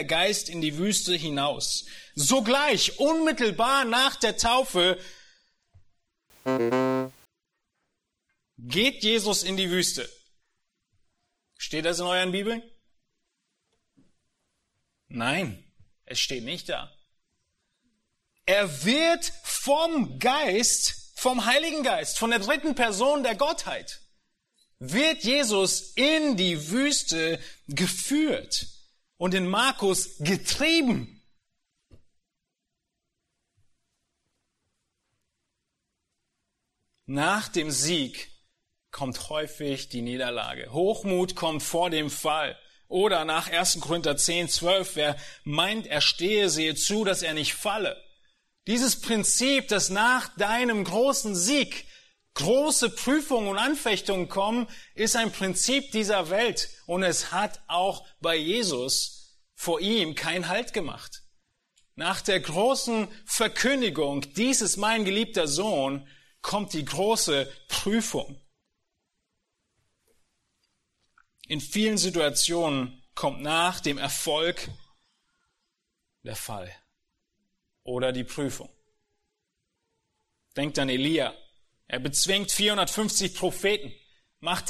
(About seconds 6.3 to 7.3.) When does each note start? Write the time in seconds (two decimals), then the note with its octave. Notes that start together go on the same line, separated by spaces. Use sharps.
6.46 C3
6.58 A#2
6.71 C3